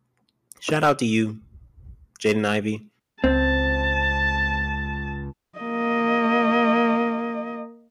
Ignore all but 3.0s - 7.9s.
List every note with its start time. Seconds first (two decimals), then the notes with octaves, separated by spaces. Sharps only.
3.24 C#2 C4 A5
5.59 A#3 D#5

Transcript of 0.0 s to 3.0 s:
Shout out to you, Jaden Ivey.